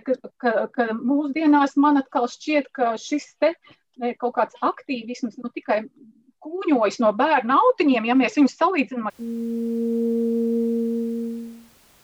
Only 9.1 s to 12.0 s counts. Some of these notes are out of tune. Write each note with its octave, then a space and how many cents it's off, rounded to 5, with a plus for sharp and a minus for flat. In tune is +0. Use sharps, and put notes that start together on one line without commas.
A#3 -15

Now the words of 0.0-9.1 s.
ka, ka, ka mūsdienās man atkal šķiet, ka šis te kaut kāds aktīvisms nu, tikai kūņojas no bērnu autiņiem, ja mēs viņus salīdzinām